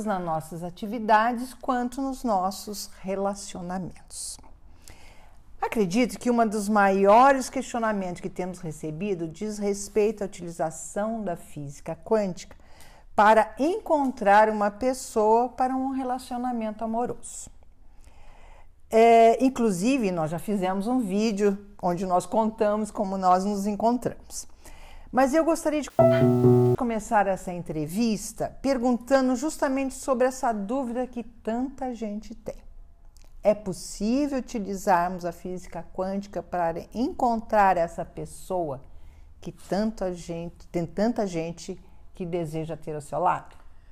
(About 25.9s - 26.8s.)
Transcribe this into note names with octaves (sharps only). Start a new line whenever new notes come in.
B2 E5
B2
B2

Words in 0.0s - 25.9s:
nas nossas atividades quanto nos nossos relacionamentos. Acredito que um dos maiores questionamentos que temos recebido diz respeito à utilização da física quântica para encontrar uma pessoa para um relacionamento amoroso. É, inclusive, nós já fizemos um vídeo onde nós contamos como nós nos encontramos. Mas eu gostaria de